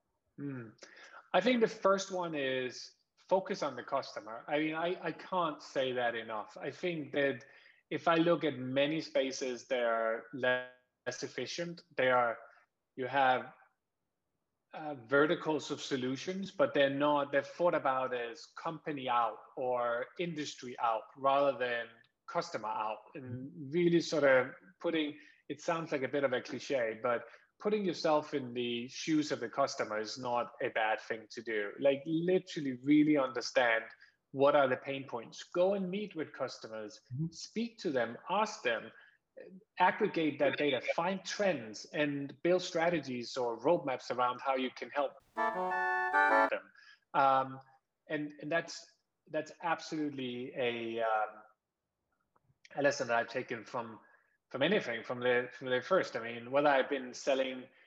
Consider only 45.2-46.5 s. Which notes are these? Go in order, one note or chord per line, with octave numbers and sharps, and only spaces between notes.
A#3 E4 A4
F#3
F#4 A5
D4 G4 A4 G5
C#4 E4 G4 A4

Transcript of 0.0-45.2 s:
Mm. I think the first one is focus on the customer. I mean, I, I can't say that enough. I think that if I look at many spaces, they're less efficient. They are you have uh, verticals of solutions, but they're not, they're thought about as company out or industry out rather than customer out. And really sort of putting, it sounds like a bit of a cliche, but putting yourself in the shoes of the customer is not a bad thing to do. Like literally really understand what are the pain points. Go and meet with customers, mm-hmm. speak to them, ask them, aggregate that data, find trends, and build strategies or roadmaps around how you can help